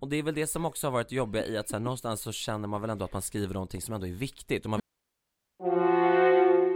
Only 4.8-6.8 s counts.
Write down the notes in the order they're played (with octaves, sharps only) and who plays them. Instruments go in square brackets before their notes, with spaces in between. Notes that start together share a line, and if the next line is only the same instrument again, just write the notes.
[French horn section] F3 F#4